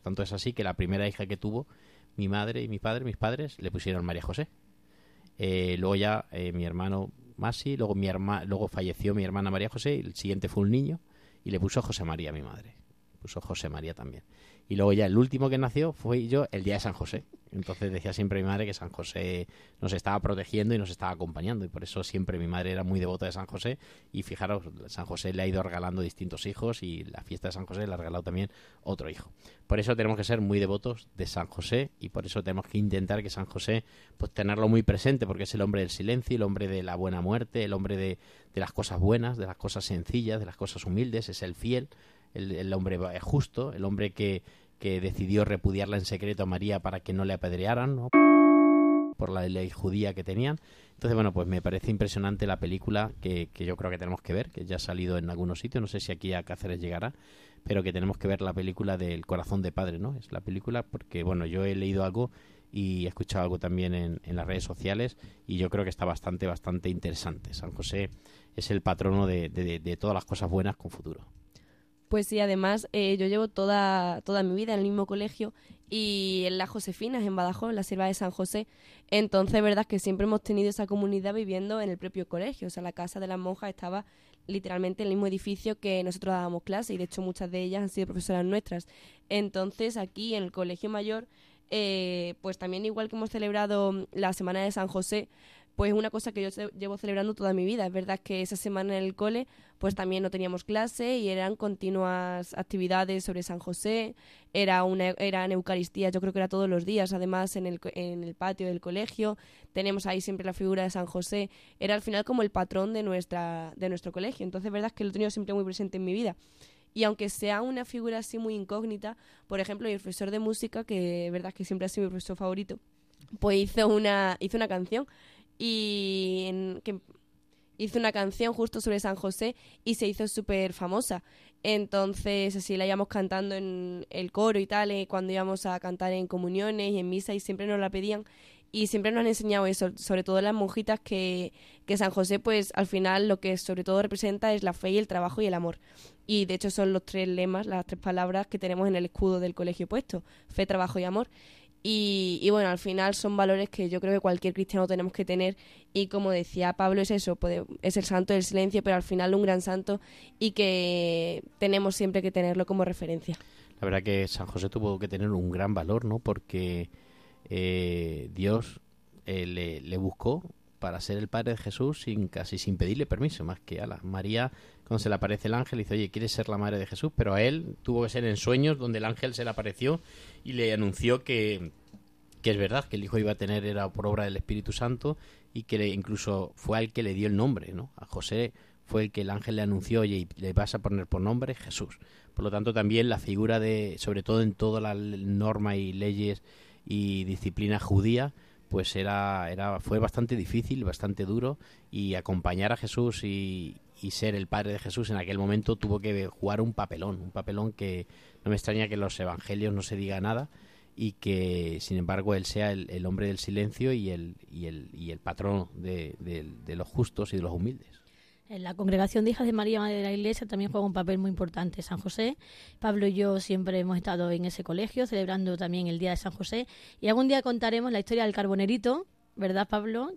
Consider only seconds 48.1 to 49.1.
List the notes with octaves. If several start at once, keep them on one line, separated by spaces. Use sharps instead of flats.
D4 F4 E5 C#6 C#7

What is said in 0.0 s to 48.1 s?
Tanto es así que la primera hija que tuvo, mi madre y mi padre, mis padres, le pusieron María José. Eh, luego ya eh, mi hermano Masi, luego mi herma, luego falleció mi hermana María José, y el siguiente fue un niño, y le puso José María a mi madre. José María también. Y luego ya el último que nació fue yo el día de San José. Entonces decía siempre mi madre que San José nos estaba protegiendo y nos estaba acompañando. Y por eso siempre mi madre era muy devota de San José. Y fijaros, San José le ha ido regalando distintos hijos y la fiesta de San José le ha regalado también otro hijo. Por eso tenemos que ser muy devotos de San José y por eso tenemos que intentar que San José, pues tenerlo muy presente, porque es el hombre del silencio, el hombre de la buena muerte, el hombre de, de las cosas buenas, de las cosas sencillas, de las cosas humildes, es el fiel, el, el hombre justo, el hombre que, que decidió repudiarla en secreto a María para que no le apedrearan, ¿no?